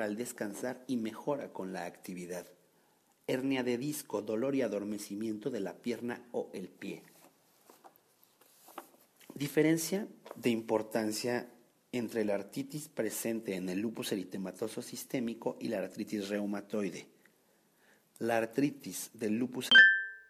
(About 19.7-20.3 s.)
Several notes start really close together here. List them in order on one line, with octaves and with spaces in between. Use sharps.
G7 G6 A6